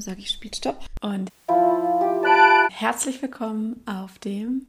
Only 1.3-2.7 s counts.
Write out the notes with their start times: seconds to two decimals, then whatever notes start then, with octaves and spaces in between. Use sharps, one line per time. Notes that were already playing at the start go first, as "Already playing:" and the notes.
1.48 F3 E4 F4
2.01 G4
2.23 D5 A5 B5 F#6 D7